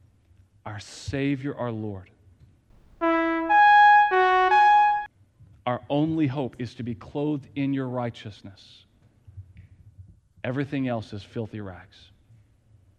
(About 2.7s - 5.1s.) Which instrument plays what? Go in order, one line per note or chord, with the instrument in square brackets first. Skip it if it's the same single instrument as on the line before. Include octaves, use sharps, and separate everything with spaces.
[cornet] E4
G#5
F#4
G#5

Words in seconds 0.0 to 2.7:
our Savior, our Lord.